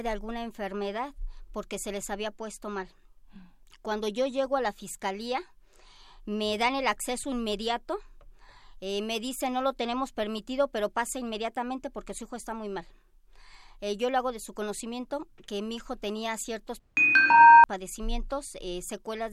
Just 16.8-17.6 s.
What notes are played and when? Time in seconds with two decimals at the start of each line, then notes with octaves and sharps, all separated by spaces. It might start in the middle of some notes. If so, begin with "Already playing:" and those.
16.97 D#7
17.15 G6
17.30 A#5